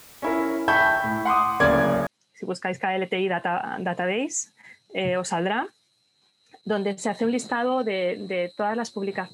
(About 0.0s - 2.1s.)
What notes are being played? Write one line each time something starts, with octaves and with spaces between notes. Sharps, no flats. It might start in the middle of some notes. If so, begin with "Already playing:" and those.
C#4 E4 A#4
E5 G5 A5 B5 C#6 G6
A2
F#5 C6 D6 D#6
D1 C#3 A#3 D5 G#6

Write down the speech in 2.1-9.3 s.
Si buscáis KLTI Database, eh, os saldrá, donde se hace un listado de, todas las publicaciones.